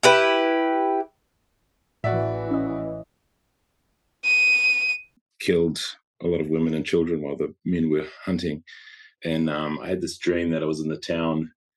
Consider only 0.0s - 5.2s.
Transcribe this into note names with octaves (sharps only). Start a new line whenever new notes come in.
E4 G4 B4
A1 A2 E3 F#4 D5 E5
C#4 D#5
D#7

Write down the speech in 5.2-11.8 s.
killed a lot of women and children while the men were hunting. And um, I had this dream that I was in the town,